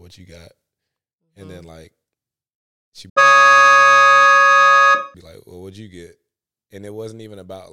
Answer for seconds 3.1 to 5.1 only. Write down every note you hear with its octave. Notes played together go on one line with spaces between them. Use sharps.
C#5 D#6